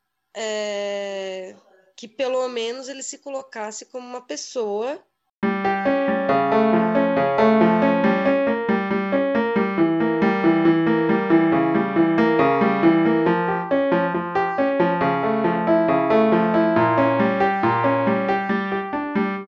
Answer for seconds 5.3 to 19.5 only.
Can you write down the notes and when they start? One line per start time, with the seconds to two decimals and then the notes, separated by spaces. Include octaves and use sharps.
5.43 G3
5.65 G4
5.85 C#4
6.08 G3
6.29 C#3
6.52 A3
6.73 F3
6.95 C#4
7.17 C#3
7.38 A3
7.61 F3
7.82 C#4
8.04 G3
8.25 C#4
8.47 A#3
8.69 G3
8.91 G3
9.12 C#4
9.35 A#3
9.56 G3
9.78 E3
10.00 A#3
10.22 G3
10.44 E3
10.65 E3
10.86 A#3
11.09 G3
11.30 E3
11.52 C#3
11.75 G3
11.96 E3
12.18 A#3
12.39 C#3
12.61 G3
12.83 E3
13.05 A#3
13.26 F3
13.48 G4
13.71 C#4
13.92 F3
14.14 F3
14.35 G4
14.58 C#4
14.80 F3
15.01 C#3
15.23 A3
15.44 F3
15.67 E4
15.88 C#3
16.10 A3
16.32 F3
16.54 E4
16.76 A#2
16.98 C#4
17.19 G3
17.40 G4
17.63 A#2
17.84 C#4
18.07 G3
18.28 G4
18.49 G3
18.72 G4
18.93 D4
19.15 G3